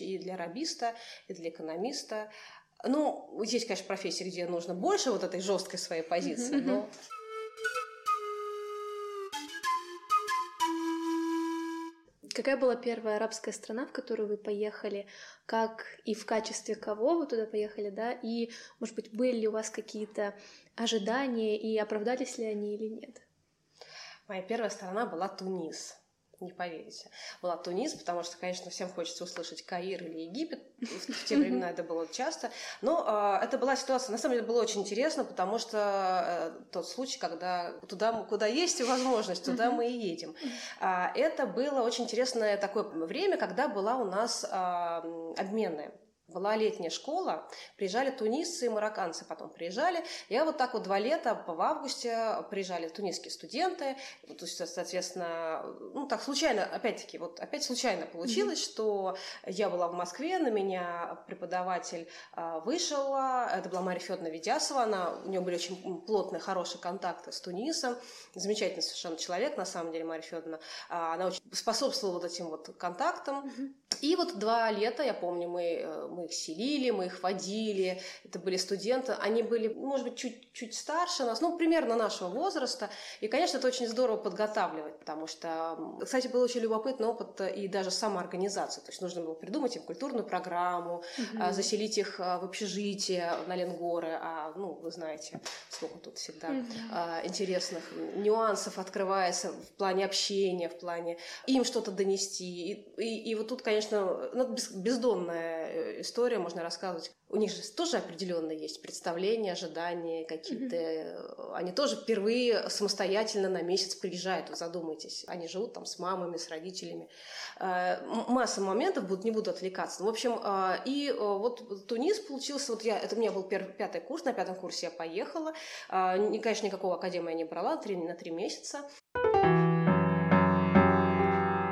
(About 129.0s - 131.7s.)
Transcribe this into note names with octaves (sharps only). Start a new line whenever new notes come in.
B4
A4
G4
E3 F#4
F#2
F#2
F#2 G4
G4